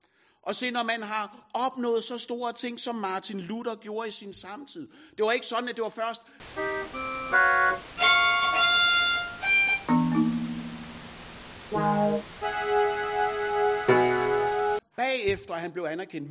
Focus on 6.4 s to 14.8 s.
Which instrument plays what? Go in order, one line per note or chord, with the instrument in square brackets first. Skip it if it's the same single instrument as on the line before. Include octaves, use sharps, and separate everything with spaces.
[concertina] D#4 G4
C4 D6
F#4 B4 C#5 F5
[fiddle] F5 C#6
F5
G5
[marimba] E3 B3 D4
A#3 D#4
[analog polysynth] D#3 G#3
[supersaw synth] G#4 E5 F#5
[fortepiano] B2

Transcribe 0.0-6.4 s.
Og se, når man har opnået så store ting, som Martin Luther gjorde i sin samtid. Det var ikke sådan, at det var først